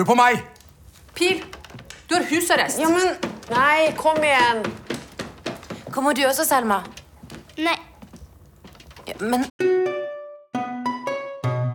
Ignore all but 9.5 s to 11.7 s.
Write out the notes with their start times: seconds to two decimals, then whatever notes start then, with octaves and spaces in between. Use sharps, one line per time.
9.60 F#4
9.86 D5
10.55 B3
10.86 B5
11.07 C#5
11.44 B2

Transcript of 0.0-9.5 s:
du på meg! Pil, du har husarrest. Ja, men Nei, kom igjen. Kommer du også, Selma? Nei, Men,